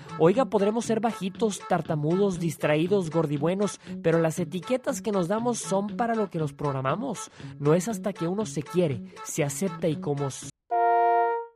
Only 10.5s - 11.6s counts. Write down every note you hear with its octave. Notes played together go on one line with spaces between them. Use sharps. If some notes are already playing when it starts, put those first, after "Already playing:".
F4 A#4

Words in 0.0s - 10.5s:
Oiga, podremos ser bajitos, tartamudos, distraídos, gordibuenos, pero las etiquetas que nos damos son para lo que nos programamos. No es hasta que uno se quiere, se acepta y como,